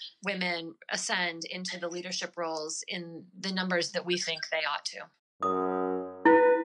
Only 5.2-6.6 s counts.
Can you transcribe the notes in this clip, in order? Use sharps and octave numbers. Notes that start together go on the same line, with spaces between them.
F#2 D#6
E4 B4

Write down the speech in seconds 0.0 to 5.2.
women ascend into the leadership roles in the numbers that we think they ought to.